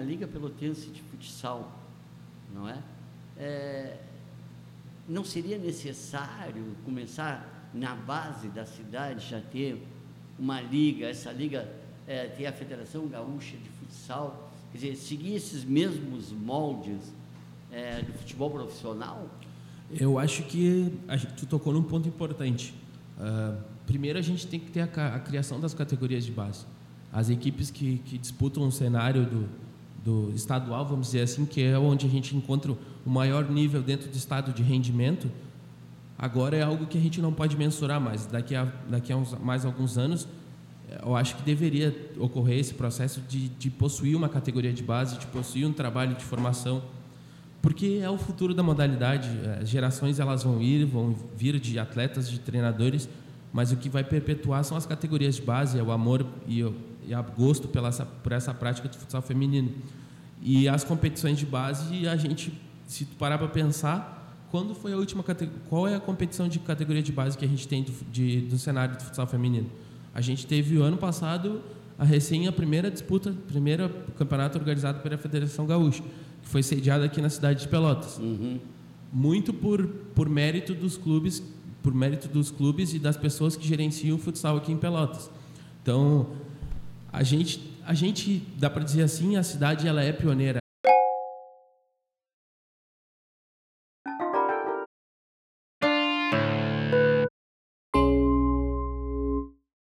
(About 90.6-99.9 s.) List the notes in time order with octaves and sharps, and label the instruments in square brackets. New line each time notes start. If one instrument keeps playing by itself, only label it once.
[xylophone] C5 F#5 G#5
[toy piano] C#4 A5
[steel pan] D#4 F4 [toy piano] F5
[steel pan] G4 A#4 F#5 [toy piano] D5 A#5 B5
[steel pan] A4 G5
E4 G4 A#4
[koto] D4 [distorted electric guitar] F4
[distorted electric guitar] D2 [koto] A2
[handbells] B4
[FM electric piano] B1 C#4 G#4 C6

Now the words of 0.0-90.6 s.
Liga Pelotense de Futsal, não é? é não seria necessário começar na base da cidade já ter uma liga, essa liga é, ter a Federação Gaúcha de Futsal, quer dizer, seguir esses mesmos moldes é, do futebol profissional? Eu acho que gente, tu tocou num ponto importante. Uh, primeiro, a gente tem que ter a, a criação das categorias de base as equipes que, que disputam o cenário do, do estadual, vamos dizer assim, que é onde a gente encontra o maior nível dentro do estado de rendimento, agora é algo que a gente não pode mensurar mais. Daqui a, daqui a uns, mais alguns anos, eu acho que deveria ocorrer esse processo de, de possuir uma categoria de base, de possuir um trabalho de formação, porque é o futuro da modalidade. As gerações elas vão ir, vão vir de atletas, de treinadores, mas o que vai perpetuar são as categorias de base, é o amor e e a gosto pela por essa prática de futsal feminino. E as competições de base, a gente, se tu parar para pensar, quando foi a última qual é a competição de categoria de base que a gente tem do, de, do cenário futsal feminino? A gente teve o ano passado a recém a primeira disputa, primeiro campeonato organizado pela Federação Gaúcha, que foi sediado aqui na cidade de Pelotas. Uhum. Muito por, por mérito dos clubes, por mérito dos clubes e das pessoas que gerenciam o futsal aqui em Pelotas. Então, a gente, a gente dá para dizer assim, a cidade ela é pioneira,